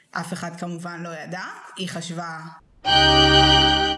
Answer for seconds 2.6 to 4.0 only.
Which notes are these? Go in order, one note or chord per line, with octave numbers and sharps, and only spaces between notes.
C#2 D#4 G4 G5 F#6 G6